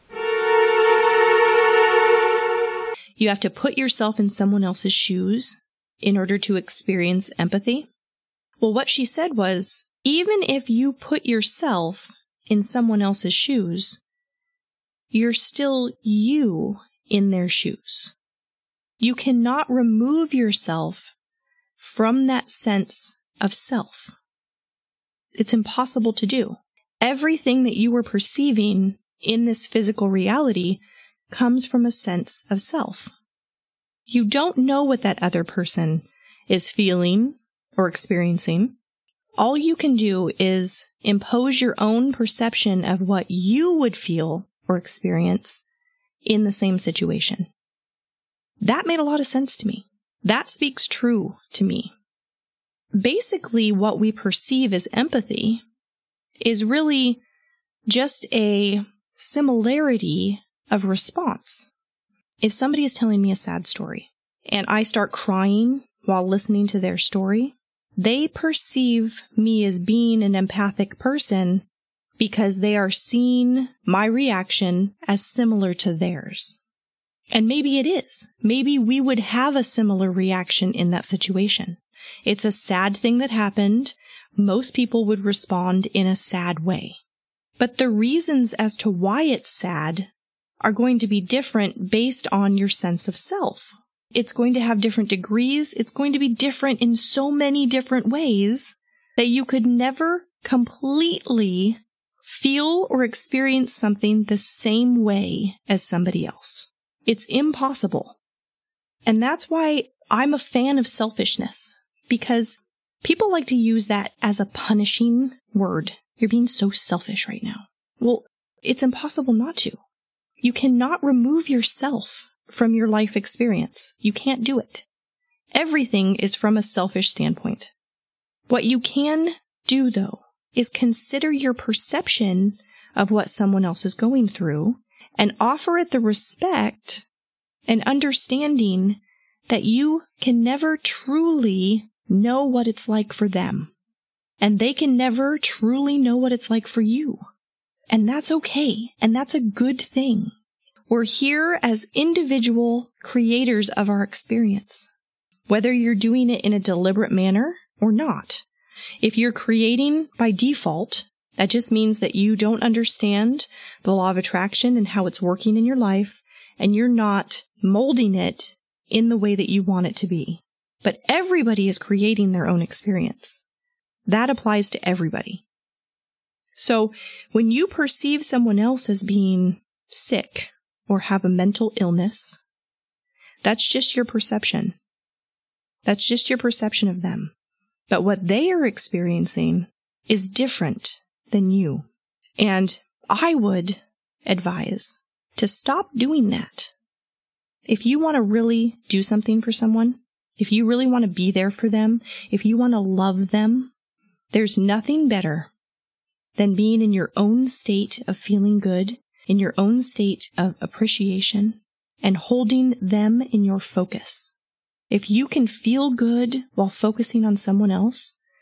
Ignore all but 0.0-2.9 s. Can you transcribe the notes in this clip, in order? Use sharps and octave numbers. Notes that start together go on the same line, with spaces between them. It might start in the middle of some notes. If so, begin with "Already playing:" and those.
F#4 A4 A#4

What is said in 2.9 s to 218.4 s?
you have to put yourself in someone else's shoes in order to experience empathy? Well, what she said was, even if you put yourself in someone else's shoes, you're still you in their shoes. You cannot remove yourself from that sense of self. It's impossible to do. Everything that you are perceiving in this physical reality comes from a sense of self. You don't know what that other person is feeling or experiencing. All you can do is impose your own perception of what you would feel or experience in the same situation. That made a lot of sense to me. That speaks true to me. Basically, what we perceive as empathy is really just a similarity of response. If somebody is telling me a sad story and I start crying while listening to their story, they perceive me as being an empathic person because they are seeing my reaction as similar to theirs. And maybe it is. Maybe we would have a similar reaction in that situation. It's a sad thing that happened. Most people would respond in a sad way. But the reasons as to why it's sad are going to be different based on your sense of self. It's going to have different degrees. It's going to be different in so many different ways that you could never completely feel or experience something the same way as somebody else. It's impossible. And that's why I'm a fan of selfishness because people like to use that as a punishing word. You're being so selfish right now. Well, it's impossible not to. You cannot remove yourself from your life experience. You can't do it. Everything is from a selfish standpoint. What you can do though is consider your perception of what someone else is going through and offer it the respect and understanding that you can never truly know what it's like for them. And they can never truly know what it's like for you. And that's okay. And that's a good thing. We're here as individual creators of our experience, whether you're doing it in a deliberate manner or not. If you're creating by default, that just means that you don't understand the law of attraction and how it's working in your life, and you're not molding it in the way that you want it to be. But everybody is creating their own experience. That applies to everybody. So when you perceive someone else as being sick or have a mental illness, that's just your perception. That's just your perception of them. But what they are experiencing is different than you. And I would advise to stop doing that. If you want to really do something for someone, if you really want to be there for them, if you want to love them, there's nothing better than being in your own state of feeling good, in your own state of appreciation, and holding them in your focus. If you can feel good while focusing on someone else,